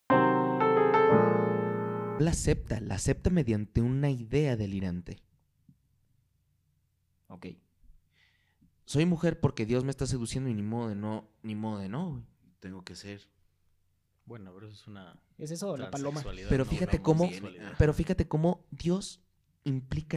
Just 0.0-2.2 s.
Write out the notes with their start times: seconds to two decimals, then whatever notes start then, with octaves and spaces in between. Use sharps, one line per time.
0.10 C3 D#3 F#3 C4 C5
0.60 A4
0.76 G#4
0.94 A4
1.09 A#2 F3 G#3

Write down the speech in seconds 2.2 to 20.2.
la acepta, la acepta mediante una idea delirante. Ok. Soy mujer porque Dios me está seduciendo y ni modo de no, ni modo de no. güey. Tengo que ser. Bueno, pero eso es una ¿Es eso la paloma? Pero no fíjate cómo, pero fíjate cómo Dios implica